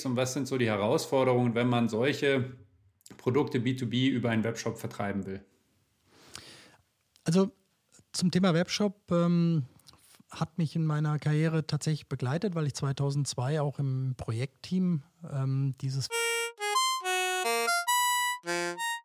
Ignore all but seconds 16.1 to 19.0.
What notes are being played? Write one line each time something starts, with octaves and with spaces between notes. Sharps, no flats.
A#4
G#4
C6
F#4
A#3
F5
B5
F3
A#5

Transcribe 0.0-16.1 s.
und was sind so die Herausforderungen, wenn man solche Produkte B2B über einen Webshop vertreiben will? Also zum Thema Webshop ähm, hat mich in meiner Karriere tatsächlich begleitet, weil ich 2002 auch im Projektteam ähm, dieses